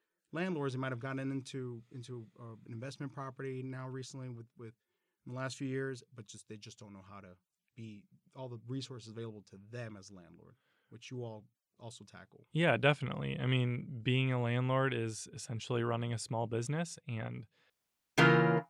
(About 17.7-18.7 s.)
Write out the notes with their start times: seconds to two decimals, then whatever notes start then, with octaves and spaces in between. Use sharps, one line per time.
18.18 C#3 E3 A#3 F4 A#4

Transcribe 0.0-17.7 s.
landlords that might have gotten into into uh, an investment property now recently with, with in the last few years, but just they just don't know how to be all the resources available to them as landlord, which you all also tackle. Yeah, definitely. I mean, being a landlord is essentially running a small business, and